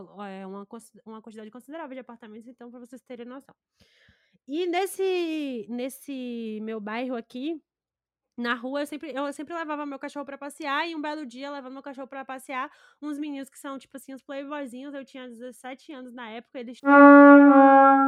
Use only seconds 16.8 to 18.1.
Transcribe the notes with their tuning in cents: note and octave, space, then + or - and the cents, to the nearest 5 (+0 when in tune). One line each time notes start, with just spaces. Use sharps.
C#4 +45
C#4 -30